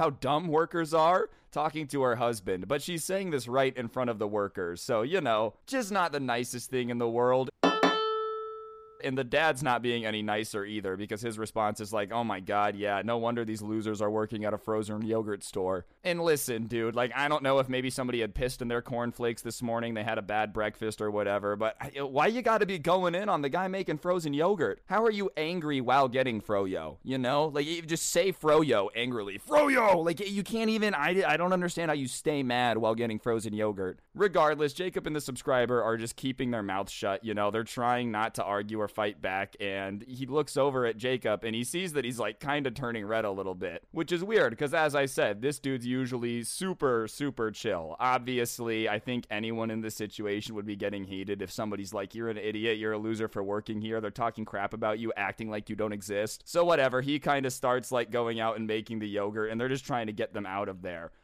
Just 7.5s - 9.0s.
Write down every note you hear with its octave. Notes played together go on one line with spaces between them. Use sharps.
A4
A4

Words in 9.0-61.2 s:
And the dad's not being any nicer either because his response is like, oh my God, yeah, no wonder these losers are working at a frozen yogurt store. And listen, dude, like, I don't know if maybe somebody had pissed in their cornflakes this morning, they had a bad breakfast or whatever, but why you gotta be going in on the guy making frozen yogurt? How are you angry while getting froyo? You know, like, you just say froyo angrily. Froyo! Like, you can't even, I, I don't understand how you stay mad while getting frozen yogurt. Regardless, Jacob and the subscriber are just keeping their mouths shut. You know, they're trying not to argue or fight back. And he looks over at Jacob and he sees that he's like kind of turning red a little bit, which is weird because, as I said, this dude's usually super, super chill. Obviously, I think anyone in this situation would be getting heated if somebody's like, You're an idiot, you're a loser for working here. They're talking crap about you, acting like you don't exist. So, whatever, he kind of starts like going out and making the yogurt and they're just trying to get them out of there.